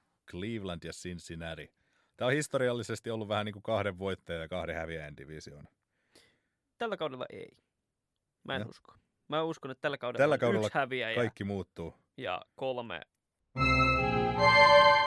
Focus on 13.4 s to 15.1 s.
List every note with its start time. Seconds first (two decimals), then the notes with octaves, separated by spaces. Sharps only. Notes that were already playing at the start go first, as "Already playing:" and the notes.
13.57 C#2 C3 E6 C7
13.96 A#1 G#4 G5
14.39 D5 A5 C6 G6 C7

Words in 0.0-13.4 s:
Cleveland ja Cincinnati. Tämä on historiallisesti ollut vähän niin kuin kahden voittajan ja kahden häviäjän divisioona. Tällä kaudella ei. Mä en No. usko. Mä uskon, että tällä kaudella, Tällä on kaudella yksi häviäjä Kaikki muuttuu. ja kolme